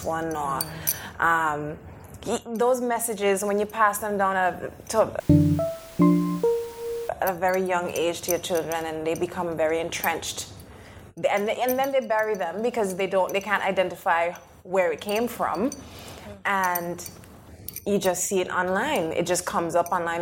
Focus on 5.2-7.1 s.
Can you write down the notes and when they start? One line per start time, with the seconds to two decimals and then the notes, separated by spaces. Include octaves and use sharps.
5.29 F#2 D3 E3 D4
5.59 E5
5.99 F3 D4 C6
6.43 A#4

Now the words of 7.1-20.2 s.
a, very young age to your children and they become very entrenched, and, and then they bury them because they don't, they can't identify where it came from. And you just see it online. It just comes up online.